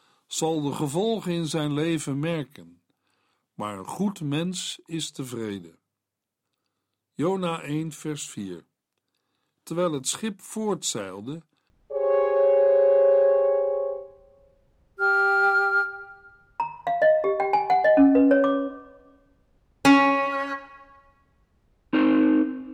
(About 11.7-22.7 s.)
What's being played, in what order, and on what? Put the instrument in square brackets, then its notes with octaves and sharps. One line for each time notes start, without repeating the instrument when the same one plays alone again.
[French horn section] G4 G#4 C5 C#5
[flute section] G4 F6
[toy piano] A#5
F5
D#5
G4
G5
G#5
F#5
D#5
C#4
B4
C#5
D6
[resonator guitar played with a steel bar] C#4
[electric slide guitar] C4 D#4 A#4 C5